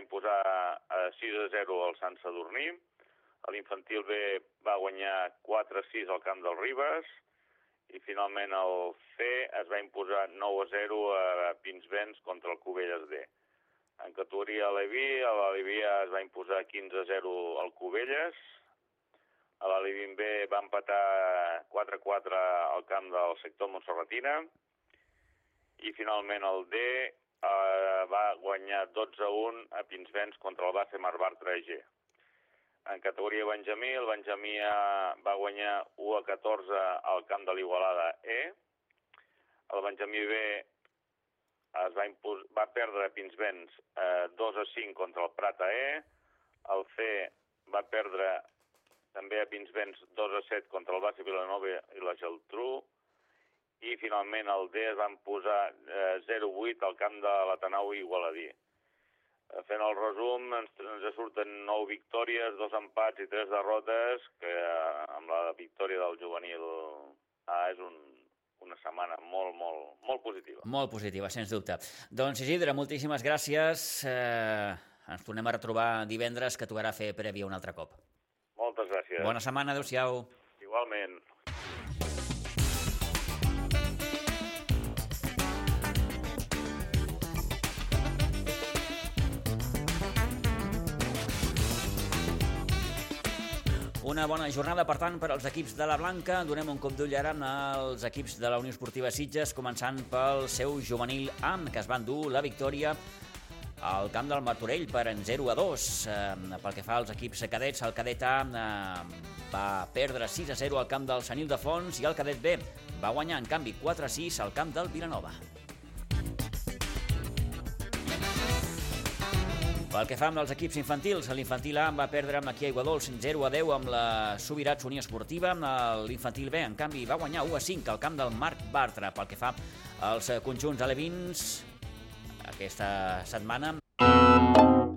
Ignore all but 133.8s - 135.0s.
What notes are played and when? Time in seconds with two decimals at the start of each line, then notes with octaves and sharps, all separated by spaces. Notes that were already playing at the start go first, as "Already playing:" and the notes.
134.01 F2 B2 B4 E6
134.55 C4 D#4 A5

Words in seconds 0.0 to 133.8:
imposar a 6 a 0 al Sant Sadurní. L'infantil B va guanyar 4 a 6 al camp del Ribes. I finalment el C es va imposar 9 a 0 a Pinsbens contra el Cubelles D. En categoria Levi, l'Alevi es va imposar 15 a 0 al Cubelles, a la Living B va empatar 4-4 al camp del sector Montserratina i finalment el D eh, va guanyar 12 a 1 a Pinsbens contra el Base Bartra EG. En categoria Benjamí, el Benjamí va guanyar 1 a 14 al camp de l'Igualada E. El Benjamí B es va, impos va perdre Pinsbens eh, 2 a 5 contra el Prata E. El C va perdre també a Pinsbens 2 a 7 contra el Base Vilanova i la Geltrú i finalment el D es van posar eh, 0-8 al camp de l'Atenau Igualadí. Eh, fent el resum, ens, ens surten 9 victòries, dos empats i tres derrotes, que eh, amb la victòria del juvenil A és un, una setmana molt, molt, molt positiva. Molt positiva, sens dubte. Doncs Isidre, moltíssimes gràcies. Eh, ens tornem a retrobar divendres, que tocarà fer prèvia un altre cop. Moltes gràcies. Bona setmana, adeu-siau. Igualment. Una bona jornada, per tant, per als equips de la Blanca. Donem un cop d'ull ara als equips de la Unió Esportiva Sitges, començant pel seu juvenil AM, que es van dur la victòria al camp del Martorell per en 0 a 2. Eh, pel que fa als equips cadets, el cadet A eh, va perdre 6 a 0 al camp del Senil de Fons i el cadet B va guanyar, en canvi, 4 a 6 al camp del Vilanova. Pel que fa amb els equips infantils, l'infantil A va perdre amb aquí a Iguadols 0 a 10 amb la Subirats Unió Esportiva. L'infantil B, en canvi, va guanyar 1 a 5 al camp del Marc Bartra. Pel que fa als conjunts alevins, aquesta setmana